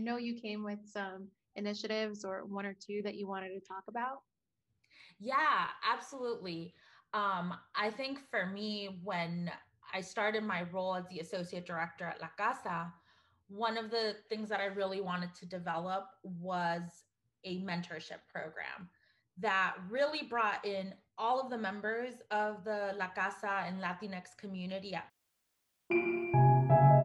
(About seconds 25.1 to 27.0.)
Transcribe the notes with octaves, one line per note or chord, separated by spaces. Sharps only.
F4 D7
C3 G#5
C#3 E5 G#5
D#5